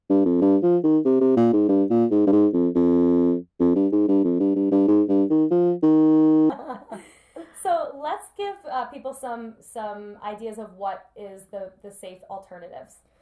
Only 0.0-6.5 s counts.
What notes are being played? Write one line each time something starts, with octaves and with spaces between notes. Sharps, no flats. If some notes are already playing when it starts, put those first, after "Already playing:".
G2
F2
G2
F3
D#3
C3
C3
A#2
G#2
G2
A#2
G#2
G2
G#2
F2
F2
F2
G2
G#2
G2
F2
G2
G2
G2
G#2
G2
D#3
F3
D#3